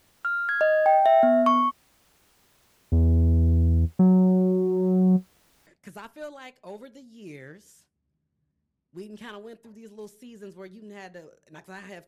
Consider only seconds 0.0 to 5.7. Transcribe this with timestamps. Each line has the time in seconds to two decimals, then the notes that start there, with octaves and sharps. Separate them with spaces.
0.25 F6
0.49 G#6
0.61 D#5
0.86 G5
1.06 E5
1.23 B3
1.46 C#6
2.92 E2
3.99 F#3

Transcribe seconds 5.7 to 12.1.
Because I feel like over the years, we kind of went through these little seasons where you had to, like I have